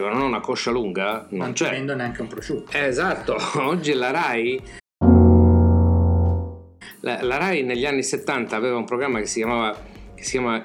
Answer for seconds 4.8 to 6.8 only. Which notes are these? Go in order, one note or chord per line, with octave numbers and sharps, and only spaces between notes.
F1 F#3 A#3 C4